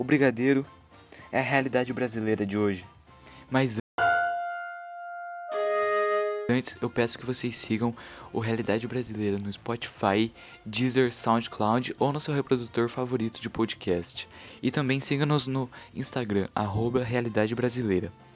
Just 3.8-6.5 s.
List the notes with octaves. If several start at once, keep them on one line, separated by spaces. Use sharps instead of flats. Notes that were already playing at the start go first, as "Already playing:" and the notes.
F5 F6 F#6
G#4 D#5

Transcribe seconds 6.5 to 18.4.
antes, eu peço que vocês sigam o Realidade Brasileira no Spotify, Deezer, SoundCloud ou no seu reprodutor favorito de podcast. E também siga-nos no Instagram, arroba Realidade Brasileira.